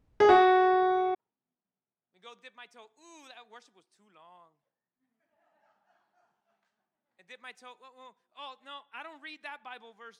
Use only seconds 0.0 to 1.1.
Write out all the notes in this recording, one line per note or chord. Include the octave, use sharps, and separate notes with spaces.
G#4
F#4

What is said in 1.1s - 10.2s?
Let me go dip my toe. Ooh, that worship was too long. And dip my toe. Oh, oh, oh, no, I don't read that Bible verse.